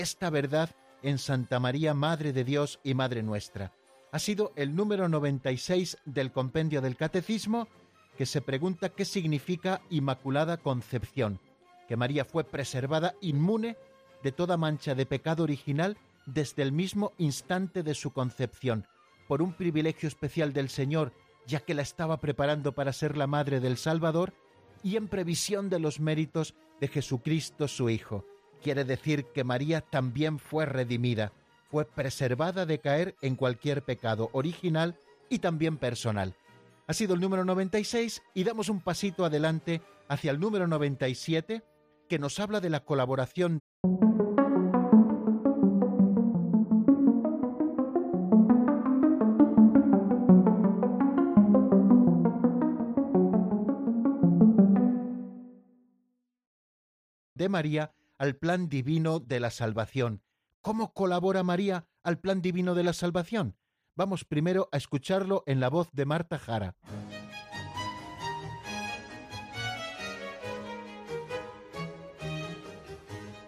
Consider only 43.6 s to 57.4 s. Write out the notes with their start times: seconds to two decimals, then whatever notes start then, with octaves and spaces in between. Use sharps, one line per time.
43.84 F#3
44.02 A3
44.20 G#3
44.38 C#4
44.56 F#3
44.74 B3
44.92 A3
45.09 D4
45.27 A3
45.45 C#4
45.63 G3
45.82 B3
45.99 G3
46.17 A#3
46.34 F3
46.53 A3
46.71 A3
46.88 C#4
47.07 A#3
47.25 D#4
47.43 B3
47.60 D#4
47.78 C4
47.96 F4
48.13 F#3
48.32 A3
48.50 B3
48.68 D4
48.86 C4
49.03 D#4
49.21 A3
49.40 D4
49.58 A3
49.75 C#4
49.93 G3
50.11 B3
50.29 F#3
50.47 A3
50.64 G3
50.83 B3
51.00 C#4
51.18 F4
51.37 G#3
51.54 C4
51.72 G3
51.90 B3
52.07 F3
52.25 A#3
52.44 B3
52.62 D#4
52.80 A#3
52.97 C#4
53.15 F#3
53.33 A3
53.51 G#3
53.69 C#4
53.87 A#3
54.05 C#4
54.23 F3
54.41 A3
54.58 G3
54.76 B3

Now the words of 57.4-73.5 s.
de María al plan divino de la salvación. ¿Cómo colabora María al plan divino de la salvación? Vamos primero a escucharlo en la voz de Marta Jara.